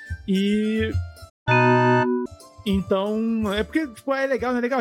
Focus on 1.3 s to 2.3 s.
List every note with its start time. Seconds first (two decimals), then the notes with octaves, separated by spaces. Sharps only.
1.48 B2 B3 D#4 F#4 A5 F#6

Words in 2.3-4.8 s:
então, é porque, tipo, é legal, não é legal?